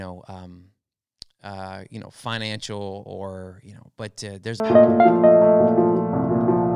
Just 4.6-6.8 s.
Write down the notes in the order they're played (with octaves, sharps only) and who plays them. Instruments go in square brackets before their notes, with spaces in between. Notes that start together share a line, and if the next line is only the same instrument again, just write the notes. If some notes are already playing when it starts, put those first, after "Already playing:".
Already playing: [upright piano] A3
A#2
[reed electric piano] D#5
[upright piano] A#2
[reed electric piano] F5
[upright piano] F3
[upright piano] A3 [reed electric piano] D#5
[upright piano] A3
A#2
F3
F3
C2
A#2
F3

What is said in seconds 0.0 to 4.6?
know um, uh, you know financial or you know, but uh, there's